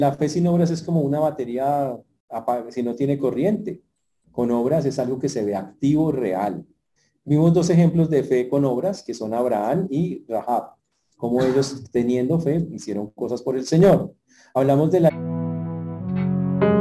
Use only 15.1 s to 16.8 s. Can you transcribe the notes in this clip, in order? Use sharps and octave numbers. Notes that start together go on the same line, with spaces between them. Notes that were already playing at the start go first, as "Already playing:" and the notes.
Already playing: G#2 E3 B3
F#2 C#3 F#3
G#3